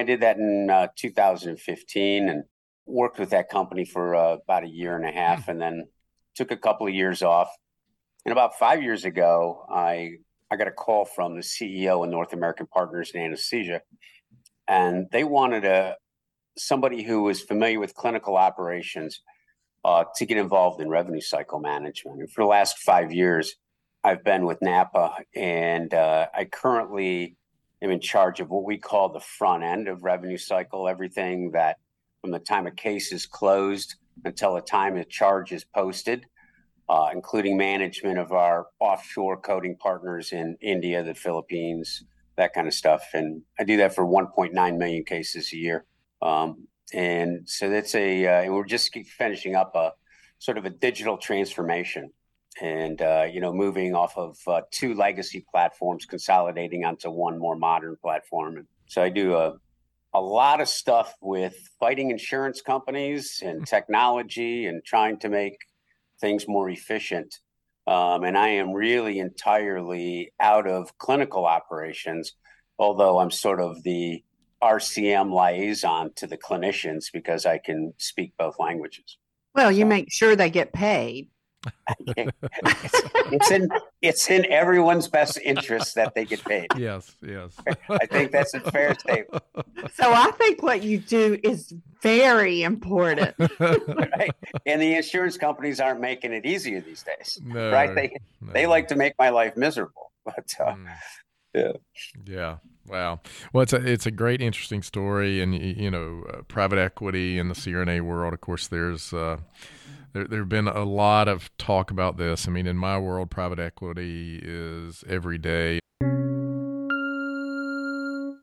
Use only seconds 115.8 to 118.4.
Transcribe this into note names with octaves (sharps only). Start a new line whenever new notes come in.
C3 C#4
F6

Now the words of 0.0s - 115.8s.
I did that in uh, 2015 and worked with that company for uh, about a year and a half and then took a couple of years off. And about five years ago, I I got a call from the CEO of North American Partners in Anesthesia, and they wanted a somebody who was familiar with clinical operations uh, to get involved in revenue cycle management. And for the last five years, I've been with NAPA, and uh, I currently am in charge of what we call the front end of revenue cycle. Everything that from the time a case is closed until the time a charge is posted uh, including management of our offshore coding partners in India, the Philippines, that kind of stuff. And I do that for 1.9 million cases a year. Um, and so that's a, uh, and we're just finishing up a sort of a digital transformation and, uh, you know, moving off of uh, two legacy platforms, consolidating onto one more modern platform. And so I do a, a lot of stuff with fighting insurance companies and technology and trying to make things more efficient. Um, and I am really entirely out of clinical operations, although I'm sort of the RCM liaison to the clinicians because I can speak both languages. Well, you so. make sure they get paid it's, in it's in everyone's best interest that they get paid. Yes, yes. I think that's a fair statement. So I think what you do is very important. right? And the insurance companies aren't making it easier these days. No, right? They no. they like to make my life miserable. But uh, mm. yeah. Yeah. Wow. Well, it's a it's a great, interesting story, and you know, uh, private equity in the CRNA world. Of course, there's uh, there there have been a lot of talk about this. I mean, in my world, private equity is every day.